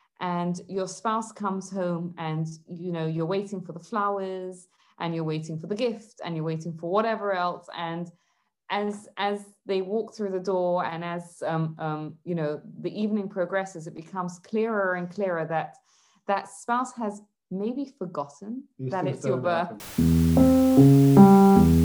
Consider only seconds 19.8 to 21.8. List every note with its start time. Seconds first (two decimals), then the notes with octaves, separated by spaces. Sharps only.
19.98 E2
20.37 C4
20.77 C#3
21.17 G3
21.56 E2